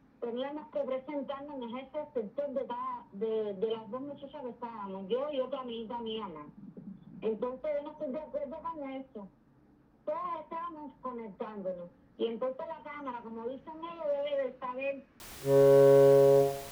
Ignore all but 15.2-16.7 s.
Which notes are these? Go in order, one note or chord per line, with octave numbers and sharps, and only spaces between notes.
C#3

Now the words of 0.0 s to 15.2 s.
teníamos que presentarnos en ese sector de, de, de las dos muchachas que estábamos, yo y otra amiguita mía. Entonces yo no estoy de acuerdo con eso. Todos estábamos conectándonos. Y entonces la cámara, como dicen ellos, debe de saber